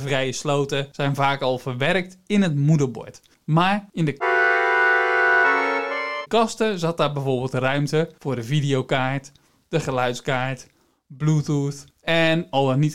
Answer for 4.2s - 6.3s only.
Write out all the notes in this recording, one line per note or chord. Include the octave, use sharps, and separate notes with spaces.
F#4 G4 A4 B4 F5
C#4 A4 A#4 C#6 E6
D5 C6